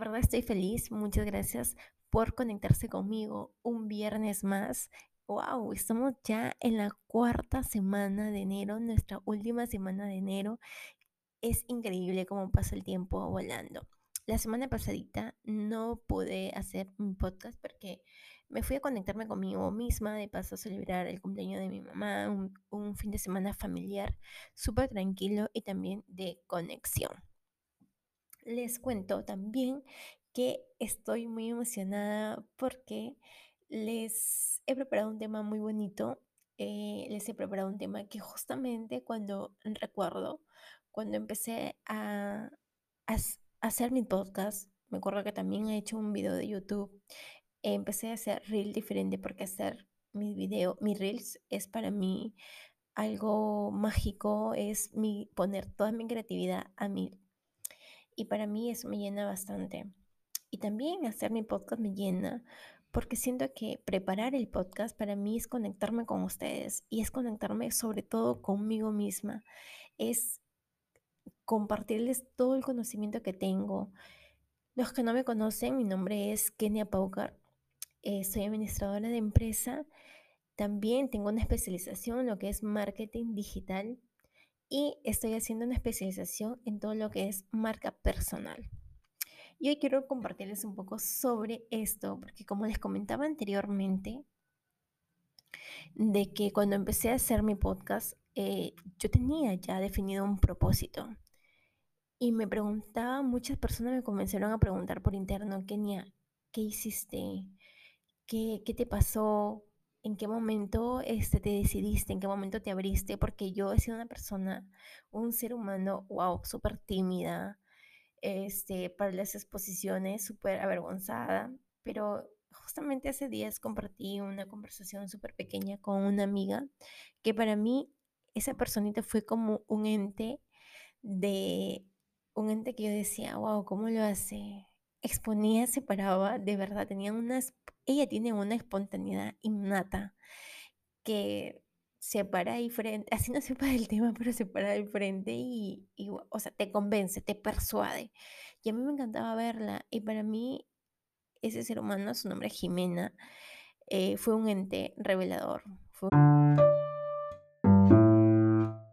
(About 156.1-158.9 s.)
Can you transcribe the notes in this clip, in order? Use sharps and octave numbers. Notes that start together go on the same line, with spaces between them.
D3
D5
G2
A2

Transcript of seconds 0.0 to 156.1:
verdad estoy feliz, muchas gracias por conectarse conmigo un viernes más. ¡Wow! Estamos ya en la cuarta semana de enero, nuestra última semana de enero. Es increíble cómo pasa el tiempo volando. La semana pasadita no pude hacer un podcast porque me fui a conectarme conmigo misma, de paso a celebrar el cumpleaños de mi mamá, un, fin de semana familiar súper tranquilo y también de conexión. Les cuento también que estoy muy emocionada porque les he preparado un tema muy bonito. Eh, les he preparado un tema que justamente cuando recuerdo, cuando empecé a, a hacer mi podcast, me acuerdo que también he hecho un video de YouTube, empecé a hacer reel diferente porque hacer mi video, mi reels es para mí algo mágico, es mi poner toda mi creatividad a mí. Y para mí eso me llena bastante. Y también hacer mi podcast me llena porque siento que preparar el podcast para mí es conectarme con ustedes y es conectarme sobre todo conmigo misma. Es compartirles todo el conocimiento que tengo. Los que no me conocen, mi nombre es Kenia Paucar, eh, soy administradora de empresa, también tengo una especialización en lo que es marketing digital y estoy haciendo una especialización en todo lo que es marca personal. Y hoy quiero compartirles un poco sobre esto, porque como les comentaba anteriormente, de que cuando empecé a hacer mi podcast, eh, yo tenía ya definido un propósito. Y me preguntaba, muchas personas me comenzaron a preguntar por interno, Kenia, ¿qué hiciste? ¿Qué, qué te pasó? ¿En qué momento este, te decidiste? ¿En qué momento te abriste? Porque yo he sido una persona, un ser humano, wow, súper tímida, este, para las exposiciones, súper avergonzada, pero justamente hace días compartí una conversación súper pequeña con una amiga que para mí esa personita fue como un ente de un ente que yo decía, wow, ¿cómo lo hace? Exponía, se paraba, de verdad, tenía una, ella tiene una espontaneidad innata que se para ahí frente, así no sepa del tema, pero se para ahí frente y, o sea, te convence, te persuade. Y a mí me encantaba verla y para mí ese ser humano, su nombre es Jimena, eh, fue un ente revelador, fue